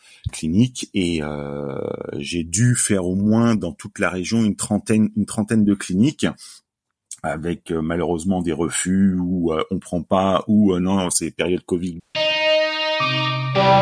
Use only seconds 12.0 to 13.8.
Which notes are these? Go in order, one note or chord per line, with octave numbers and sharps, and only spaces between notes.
D#4 D#5
C3 D6
E2 C3 E3 G3 G4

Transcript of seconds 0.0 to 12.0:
clinique. Et euh, j'ai dû faire au moins dans toute la région une trentaine, une trentaine de cliniques avec euh, malheureusement des refus ou euh, on prend pas ou non, c'est période Covid